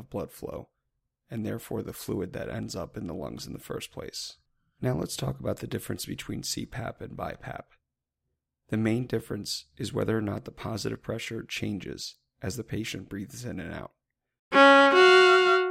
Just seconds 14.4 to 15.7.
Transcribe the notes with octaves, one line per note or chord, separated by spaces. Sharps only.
C#4
F#4 F5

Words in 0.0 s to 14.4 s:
of blood flow, and therefore the fluid that ends up in the lungs in the first place. Now let's talk about the difference between CPAP and BiPAP. The main difference is whether or not the positive pressure changes as the patient breathes in and out.